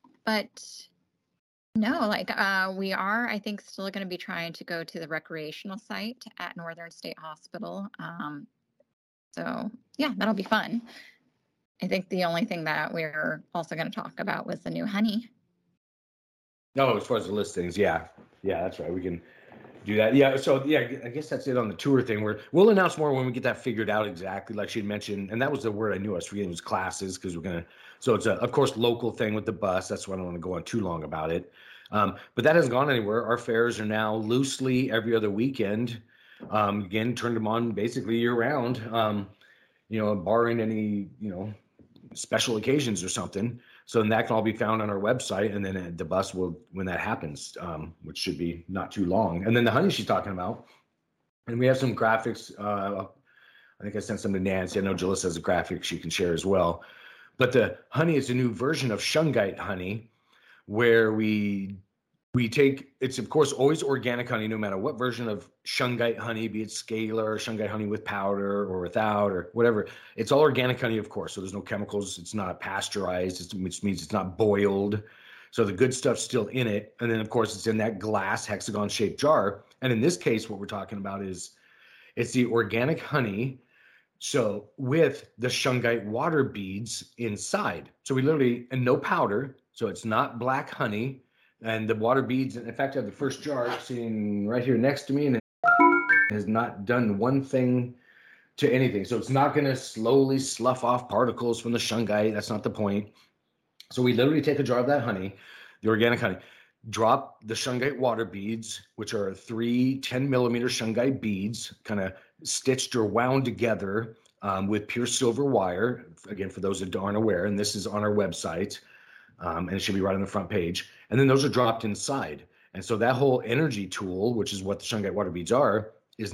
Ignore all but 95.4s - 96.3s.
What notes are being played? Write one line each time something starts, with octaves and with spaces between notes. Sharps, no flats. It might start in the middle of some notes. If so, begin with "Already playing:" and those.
F5 E6 F6
D4 F4 B5 C#7
F6
G6 A6 C#7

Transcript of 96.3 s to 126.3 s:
has not done one thing to anything. So it's not going to slowly slough off particles from the shungite. That's not the point. So we literally take a jar of that honey, the organic honey, drop the shungite water beads, which are three 10 millimeter shungite beads, kind of stitched or wound together um, with pure silver wire. Again, for those that aren't aware, and this is on our website um, and it should be right on the front page. And then those are dropped inside. And so that whole energy tool, which is what the shungite water beads are, is